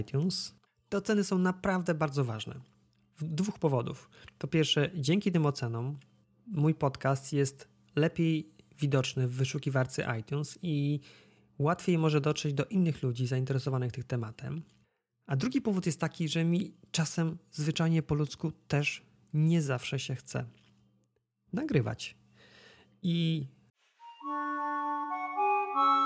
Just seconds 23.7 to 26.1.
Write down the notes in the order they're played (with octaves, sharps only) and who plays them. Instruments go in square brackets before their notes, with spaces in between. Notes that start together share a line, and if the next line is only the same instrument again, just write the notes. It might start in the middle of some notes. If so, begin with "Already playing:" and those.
[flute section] A#5
D4 C#6
F#5 C#6
G4 G#5 D6
C#4 C#6 E6